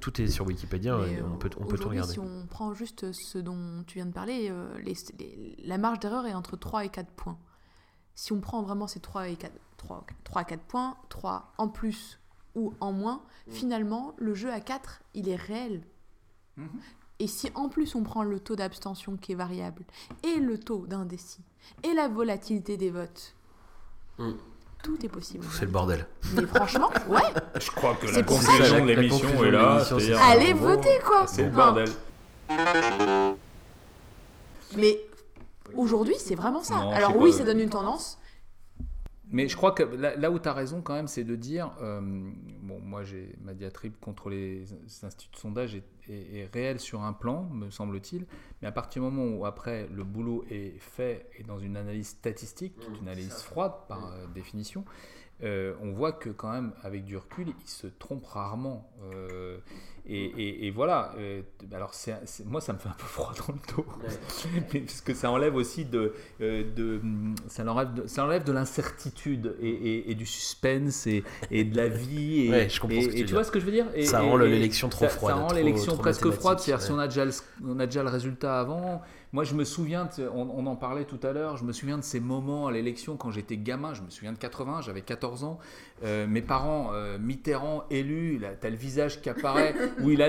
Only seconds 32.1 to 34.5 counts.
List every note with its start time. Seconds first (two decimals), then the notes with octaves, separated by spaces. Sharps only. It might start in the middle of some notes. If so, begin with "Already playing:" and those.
32.49 D#3
32.58 E3
32.65 F3
32.74 E3
32.82 A#2
32.90 G2
32.98 G#2
33.06 G2